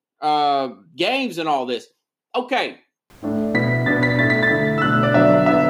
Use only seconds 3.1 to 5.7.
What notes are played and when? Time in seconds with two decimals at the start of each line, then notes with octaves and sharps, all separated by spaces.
3.22 A2 A3 D4
3.54 B2 B3 E4 B6
3.86 B2 B3 D4 A6
4.03 B6
4.18 A2 A3 D4 A6
4.30 B6
4.43 A6
4.50 D3 A3 E4
4.78 E6
4.82 B2 A3 D4 F#6
5.03 D5
5.14 D3 F#3 B3 D4 E5
5.46 D3 B3 E4 E5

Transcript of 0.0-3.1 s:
uh, games and all this. Okay.